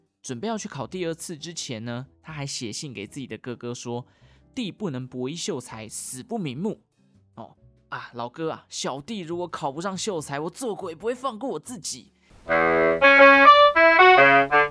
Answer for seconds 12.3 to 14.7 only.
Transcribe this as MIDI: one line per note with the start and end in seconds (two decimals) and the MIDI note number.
12.49 12.92 40
13.01 13.18 61
13.19 13.44 61
13.45 13.66 74
13.76 13.95 64
13.98 14.15 66
14.17 14.38 49
14.51 14.62 50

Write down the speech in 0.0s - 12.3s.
准备要去考第二次之前呢，他还写信给自己的哥哥说：“弟不能博一秀才，死不瞑目。”哦啊，老哥啊，小弟如果考不上秀才，我做鬼不会放过我自己。